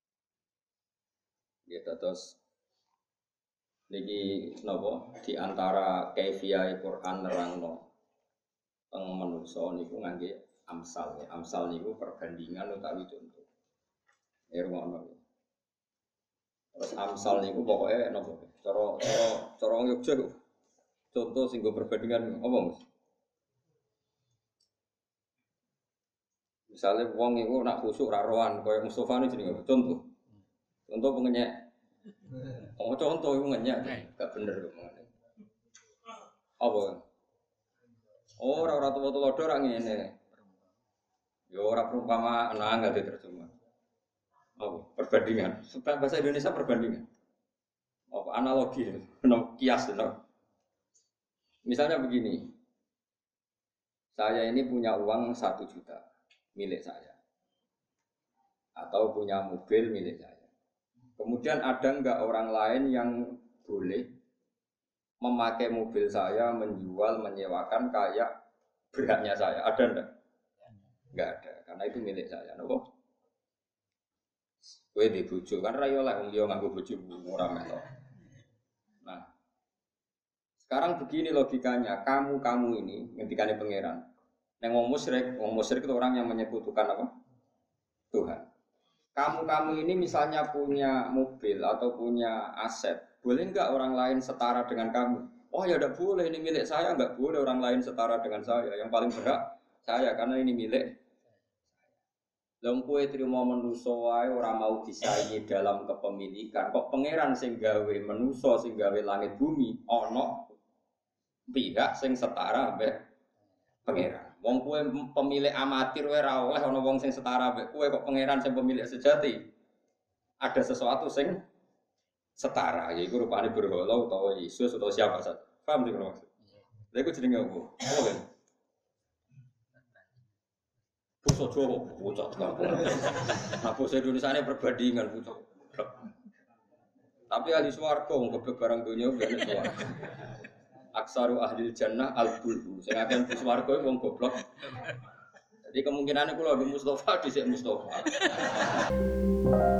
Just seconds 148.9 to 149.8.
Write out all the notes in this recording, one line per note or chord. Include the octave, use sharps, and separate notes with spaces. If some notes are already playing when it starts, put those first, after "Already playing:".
Already playing: C2 C5
G3
G3
C3 C5
D#5
F5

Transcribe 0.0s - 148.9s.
Ya terus niki napa di antara kaifiah Quran nerangno teng manusa niku ngangge amsal ya. Amsal niku perbandingan utawi contoh. Ya rumono. Terus amsal niku pokoknya nopo. Cara cara cara wong Yogya contoh sing perbandingan apa Mas? Misalnya wong iku nak khusuk ra rohan koyo Mustofa ini jenenge contoh. Contoh pengenyek. Oh contoh iku ngenyek. Gak bener kok ngene. Apa? Oh, ora ora tuwa-tuwa ora ngene. Ya ora perumpamaan enggak diterjemah apa? Perbandingan. Supaya bahasa Indonesia perbandingan. Apa? Analogi. No, kias no. misalnya begini. Saya ini punya uang satu juta milik saya. Atau punya mobil milik saya kemudian ada nggak orang lain yang boleh memakai mobil saya menjual menyewakan kayak beratnya saya ada enggak nggak ada karena itu milik saya nopo Kue di bojo kan rayo lah nganggo bojo ora melok. Nah. Sekarang begini logikanya, kamu-kamu ini ngendikane pangeran. Neng wong musyrik, wong musyrik itu orang yang menyekutukan apa? Tuhan. Kamu-kamu ini misalnya punya mobil atau punya aset, boleh nggak orang lain setara dengan kamu? Oh ya udah boleh, ini milik saya, nggak boleh orang lain setara dengan saya. Yang paling berat saya karena ini milik Lha kue terima menuso wae ora mau disaingi dalam kepemilikan. Kok pangeran sing gawe menuso sing gawe langit bumi ana pihak sing setara mbek pangeran. Wong kue pemilik amatir ana wong sing setara kue kok pangeran sing pemilik sejati. Ada sesuatu sing setara yaiku rupane berhala utawa Yesus atau siapa saja. Paham sih maksud? Lha iku jenenge apa? Apa Bosok Jawa bocah kampung. Nah bosok Indonesia ini perbandingan bocah. Tapi ahli swarga keblek barang dunia ben swarga. Aksaru ahli jannah al bulbu. Sing akeh di swarga wong goblok. Jadi kemungkinan kula di Mustafa dhisik Mustafa.